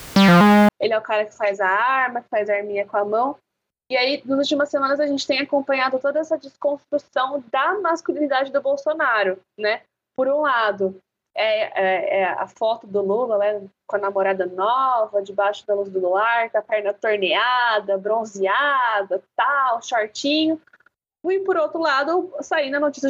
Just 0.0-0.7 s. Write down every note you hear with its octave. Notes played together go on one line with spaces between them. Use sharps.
G3
F3
G#3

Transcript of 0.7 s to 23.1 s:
ele é o cara que faz a arma, que faz a arminha com a mão. E aí, nas últimas semanas, a gente tem acompanhado toda essa desconstrução da masculinidade do Bolsonaro, né? Por um lado, é, é, é, a foto do Lula né, com a namorada nova, debaixo da luz do luar, com a perna torneada, bronzeada, tal, shortinho. E por outro lado, saindo a notícia